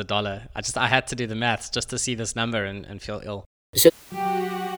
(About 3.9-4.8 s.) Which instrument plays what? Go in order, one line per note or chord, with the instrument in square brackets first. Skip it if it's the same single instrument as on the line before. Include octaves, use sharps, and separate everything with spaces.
[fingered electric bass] F#3 [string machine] F#4 F#5 [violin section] G4